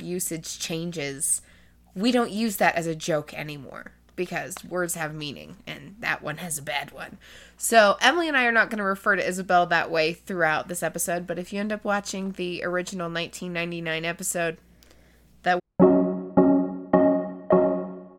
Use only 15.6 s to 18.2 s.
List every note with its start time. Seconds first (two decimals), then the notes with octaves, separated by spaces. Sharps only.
15.80 F#3 C#4 F#4 D#5
16.37 F#3 C#4 F#4 D#5
16.93 F#3 C#4 F#4 D#5
17.50 F#3 C#4 F#4 D#5